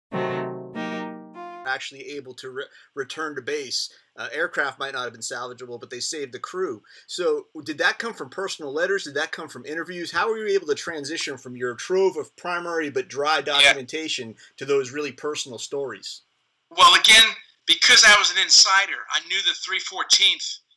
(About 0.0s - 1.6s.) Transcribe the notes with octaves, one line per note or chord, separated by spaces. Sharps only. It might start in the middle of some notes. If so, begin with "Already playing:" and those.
C3 D#3 F#3 A3 C4
F#3 A#3 D#4 G4 A#4
F4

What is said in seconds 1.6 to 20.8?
actually able to re- return to base. Uh, aircraft might not have been salvageable, but they saved the crew. So, did that come from personal letters? Did that come from interviews? How were you able to transition from your trove of primary but dry documentation yeah. to those really personal stories? Well, again, because I was an insider, I knew the 314th